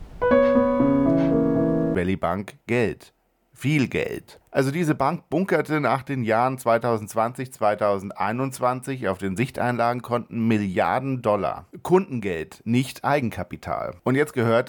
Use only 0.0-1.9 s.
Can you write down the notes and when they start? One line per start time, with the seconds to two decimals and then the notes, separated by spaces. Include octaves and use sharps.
0.22 B4
0.31 B3 C#5
0.55 B3
0.80 C#3
1.06 E3
1.31 A#3
1.55 E3